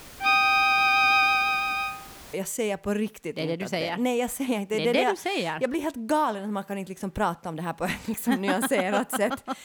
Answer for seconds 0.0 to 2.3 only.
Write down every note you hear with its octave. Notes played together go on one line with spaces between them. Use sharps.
G5 D#6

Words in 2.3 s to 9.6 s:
Jag säger på riktigt Det är det du säger. nej, jag säger inte. Det är det jag- du säger. Jag blir helt galen att man kan inte liksom prata om det här på ett liksom nyanserat sätt.